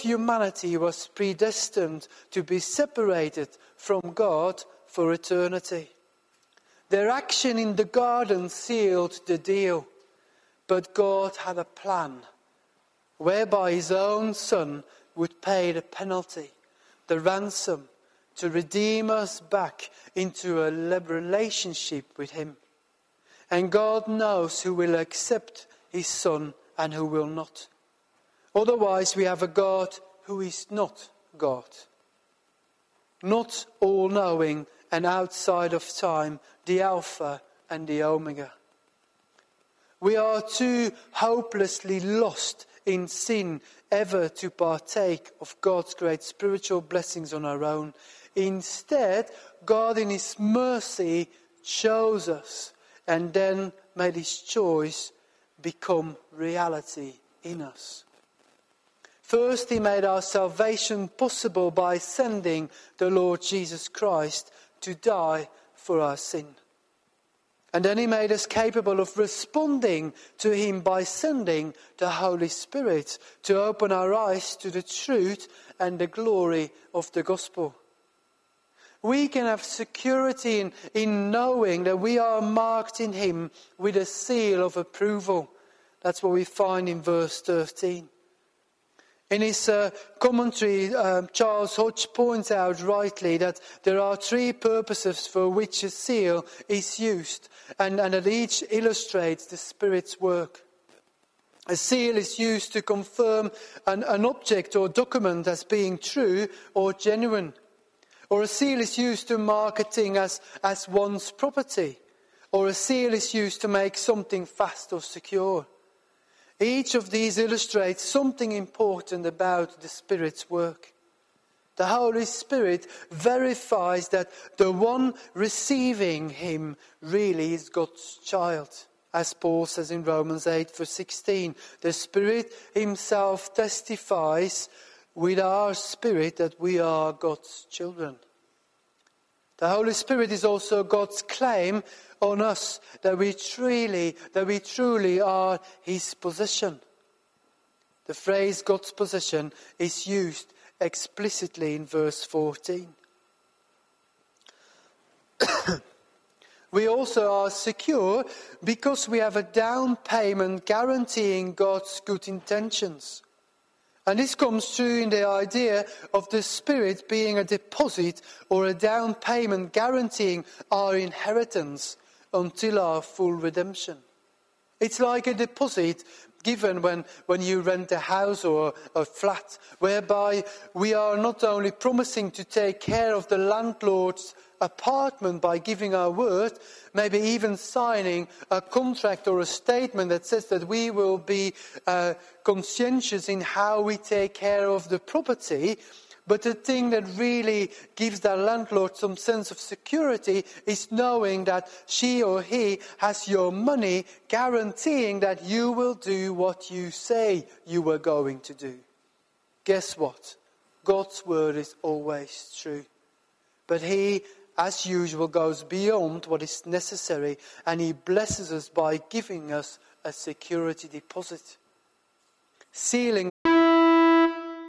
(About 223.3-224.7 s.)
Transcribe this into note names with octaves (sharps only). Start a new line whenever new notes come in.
E4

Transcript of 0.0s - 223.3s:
humanity was predestined to be separated from God for eternity. Their action in the garden sealed the deal, but God had a plan whereby his own son would pay the penalty, the ransom, to redeem us back into a relationship with him. And God knows who will accept his son and who will not. Otherwise, we have a God who is not God. Not all knowing and outside of time, the Alpha and the Omega. We are too hopelessly lost in sin ever to partake of God's great spiritual blessings on our own. Instead, God in His mercy chose us and then made His choice become reality in us. First, he made our salvation possible by sending the Lord Jesus Christ to die for our sin. And then he made us capable of responding to him by sending the Holy Spirit to open our eyes to the truth and the glory of the gospel. We can have security in, in knowing that we are marked in him with a seal of approval. That's what we find in verse 13. In his uh, commentary, uh, Charles Hodge points out rightly that there are three purposes for which a seal is used, and, and that each illustrates the Spirit's work. A seal is used to confirm an, an object or document as being true or genuine. Or a seal is used to marketing as, as one's property. Or a seal is used to make something fast or secure. Each of these illustrates something important about the Spirit's work. The Holy Spirit verifies that the one receiving Him really is God's child. As Paul says in Romans 8 verse 16, the Spirit Himself testifies with our spirit that we are God's children. The Holy Spirit is also God's claim on us that we truly, that we truly are His possession. The phrase God's possession is used explicitly in verse 14. we also are secure because we have a down payment guaranteeing God's good intentions. And this comes through in the idea of the Spirit being a deposit or a down payment guaranteeing our inheritance until our full redemption. It's like a deposit given when, when you rent a house or a flat, whereby we are not only promising to take care of the landlord's apartment by giving our word, maybe even signing a contract or a statement that says that we will be uh, conscientious in how we take care of the property, but the thing that really gives the landlord some sense of security is knowing that she or he has your money, guaranteeing that you will do what you say you were going to do. Guess what? God's word is always true. But he, as usual, goes beyond what is necessary and he blesses us by giving us a security deposit sealing